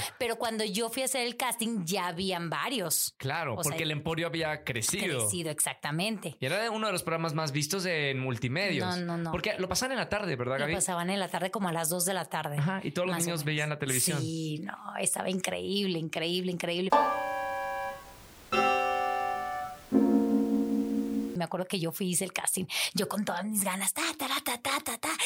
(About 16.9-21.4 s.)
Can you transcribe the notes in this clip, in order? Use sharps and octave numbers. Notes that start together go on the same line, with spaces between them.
D4 C#5 G5 B5
C4 G4 D5 F#5 E6
A3 C4 C#4 F4 A#4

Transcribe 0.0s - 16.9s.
Ajá. Pero cuando yo fui a hacer el casting, ya habían varios. Claro, O porque sea, el emporio había crecido. Crecido, exactamente. Y era uno de los programas más vistos en multimedios. No, no, no. Porque lo pasaban en la tarde, ¿verdad, Lo Gaby? pasaban en la tarde como a las 2 de la tarde. Ajá, y todos los niños veían la televisión. Sí, no, estaba increíble, increíble, increíble.